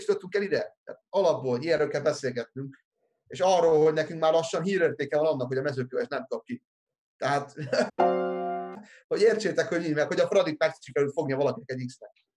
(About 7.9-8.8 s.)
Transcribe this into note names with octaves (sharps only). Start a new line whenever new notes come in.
F#3 C4 D5 F5